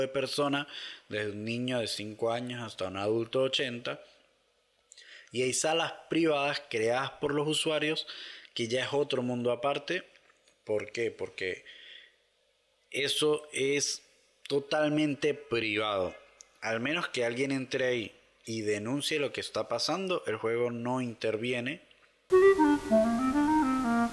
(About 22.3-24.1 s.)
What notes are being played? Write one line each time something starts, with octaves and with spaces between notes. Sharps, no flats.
F#4
G4
D#4
D4
A3
A#3
C4
D4
D#4
C4
A#3